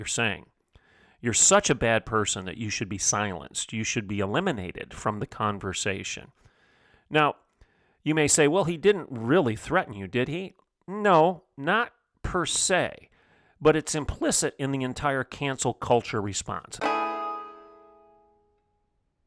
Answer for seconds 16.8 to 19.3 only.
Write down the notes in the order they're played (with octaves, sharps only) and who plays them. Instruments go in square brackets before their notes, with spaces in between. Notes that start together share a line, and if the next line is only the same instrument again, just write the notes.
[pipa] A3 E4 G#4